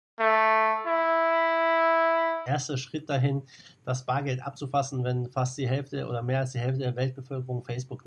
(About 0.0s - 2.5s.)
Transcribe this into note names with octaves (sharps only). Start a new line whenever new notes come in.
A3
E4